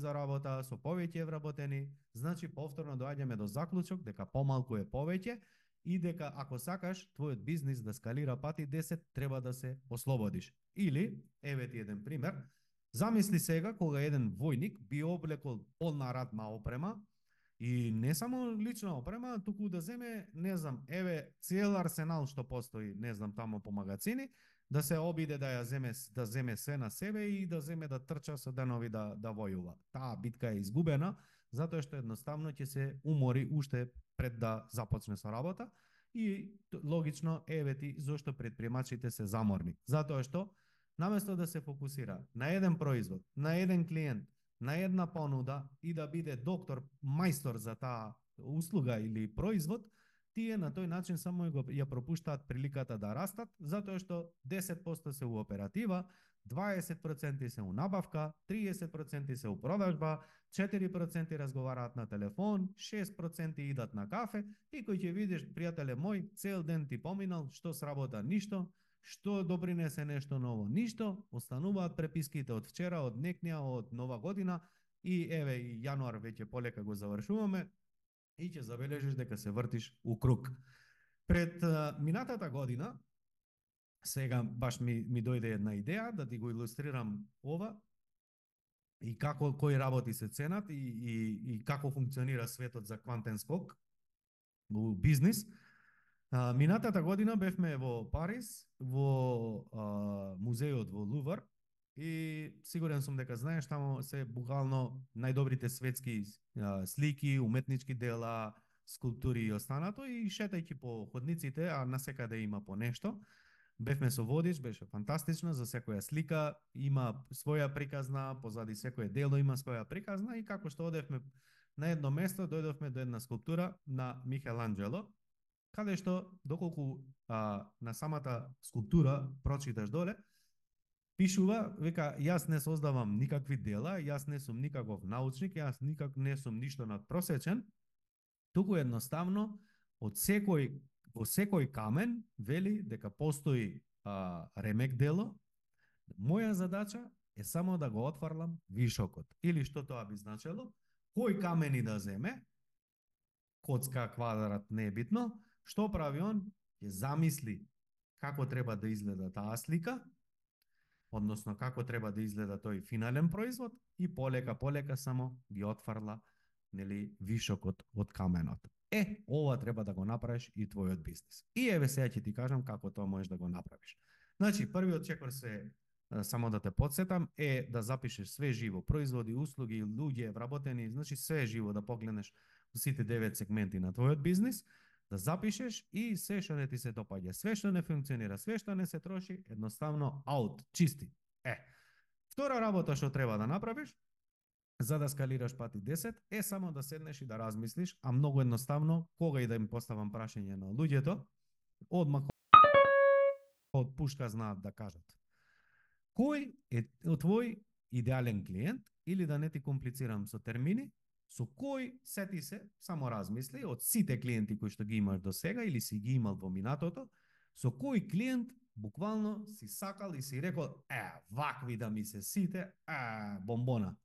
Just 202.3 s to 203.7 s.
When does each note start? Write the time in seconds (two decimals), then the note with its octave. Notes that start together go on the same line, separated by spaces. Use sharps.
202.54 D#6
202.64 D5
202.74 C#5
202.85 C#5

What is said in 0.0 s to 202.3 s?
за работа, со повеќе вработени, значи повторно доаѓаме до заклучок дека помалку е повеќе, и дека ако сакаш твојот бизнис да скалира пати 10, треба да се ослободиш. Или, еве ти еден пример, замисли сега кога еден војник би облекол полна радна опрема и не само лична опрема, туку да земе, не знам, еве цел арсенал што постои, не знам, тамо по магазини, да се обиде да ја земе да земе се на себе и да земе да трча со денови да да војува. Таа битка е изгубена затоа што едноставно ќе се умори уште пред да започне со работа и логично еве ти зошто предприемачите се заморни. Затоа што наместо да се фокусира на еден производ, на еден клиент, на една понуда и да биде доктор, мајстор за таа услуга или производ, тие на тој начин само ја пропуштаат приликата да растат, затоа што 10% се у оператива, 20% се у набавка, 30% се у продажба, 4% разговараат на телефон, 6% идат на кафе и кој ќе видиш, пријателе мој, цел ден ти поминал, што сработа ништо, што допринесе нешто ново, ништо, остануваат преписките од вчера, од некнија, од нова година и еве и јануар веќе полека го завршуваме, и ќе забележиш дека се вртиш у круг. Пред минатата година, сега баш ми, ми дојде една идеја да ти го илустрирам ова и како кои работи се ценат и, и, и како функционира светот за квантен скок во бизнис. А, минатата година бевме во Париз, во а, музеот во Лувар, и сигурен сум дека знаеш таму се буквално најдобрите светски а, слики, уметнички дела, скулптури и останато и шетајќи по ходниците, а на секаде има по нешто. Бевме со водич, беше фантастично, за секоја слика има своја приказна, позади секое дело има своја приказна и како што одевме на едно место, дојдовме до една скулптура на Михеланджело, каде што доколку а, на самата скулптура прочиташ доле, пишува, века, јас не создавам никакви дела, јас не сум никаков научник, јас никак не сум ништо надпросечен, туку едноставно од секој во секој камен вели дека постои а, ремек дело. Моја задача е само да го отварлам вишокот. Или што тоа би значело, кој камени да земе, коцка, квадрат, не е битно, што прави он? Ќе замисли како треба да изгледа таа слика, односно како треба да изгледа тој финален производ и полека полека само ги отфарла нели вишокот од каменот. Е, ова треба да го направиш и твојот бизнис. И еве сега ќе ти кажам како тоа можеш да го направиш. Значи, првиот чекор се само да те подсетам е да запишеш све живо, производи, услуги, луѓе, вработени, значи све живо да погледнеш сите девет сегменти на твојот бизнис да запишеш и се што не ти се допаѓа, све што не функционира, све што не се троши, едноставно аут, чисти. Е. Втора работа што треба да направиш за да скалираш пати 10 е само да седнеш и да размислиш, а многу едноставно, кога и да им поставам прашање на луѓето, одмах